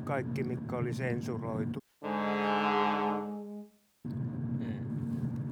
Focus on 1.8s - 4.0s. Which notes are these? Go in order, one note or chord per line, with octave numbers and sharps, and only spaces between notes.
G#2 D3 G#3